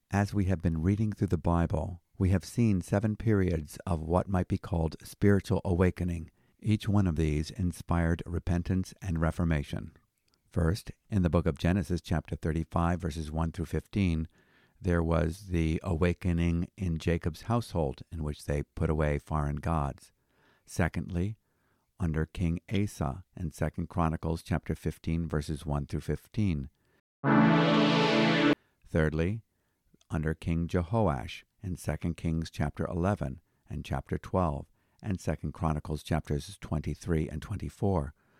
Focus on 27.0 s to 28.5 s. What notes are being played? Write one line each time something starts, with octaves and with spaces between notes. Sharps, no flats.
C#3 E3 A3 D4